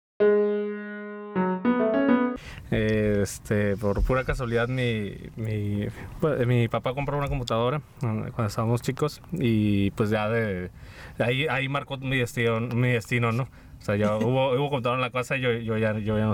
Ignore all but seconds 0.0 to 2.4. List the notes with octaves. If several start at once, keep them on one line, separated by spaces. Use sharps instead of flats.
G#3
F#3
B3
A3
C#4
B3